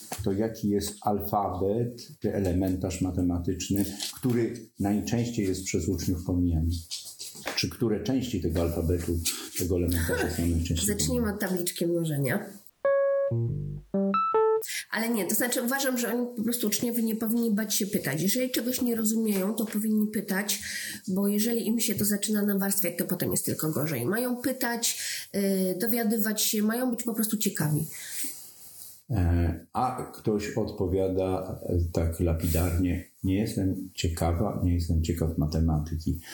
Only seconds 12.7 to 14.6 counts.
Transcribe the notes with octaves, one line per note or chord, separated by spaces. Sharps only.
C#5
A#2
G1
G3
E6
A4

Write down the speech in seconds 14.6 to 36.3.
Ale nie, to znaczy uważam, że oni po prostu uczniowie nie powinni bać się pytać. Jeżeli czegoś nie rozumieją, to powinni pytać, bo jeżeli im się to zaczyna nawarstwiać, to potem jest tylko gorzej. Mają pytać, yy, dowiadywać się, mają być po prostu ciekawi. E, A ktoś odpowiada e, tak lapidarnie: Nie jestem ciekawa, nie jestem ciekaw matematyki.